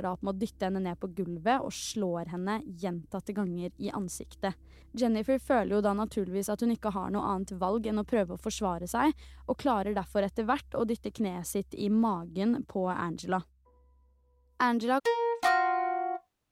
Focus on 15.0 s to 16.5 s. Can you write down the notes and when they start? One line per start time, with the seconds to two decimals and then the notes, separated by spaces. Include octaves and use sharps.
15.05 A#4
15.43 F4 F#4 D6 F6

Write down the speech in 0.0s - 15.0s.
da opp med å dytte henne ned på gulvet og slår henne gjentatte ganger i ansiktet. Jennifer føler jo da naturligvis at hun ikke har noe annet valg enn å prøve å forsvare seg, og klarer derfor etter hvert å dytte kneet sitt i magen på Angela. Angela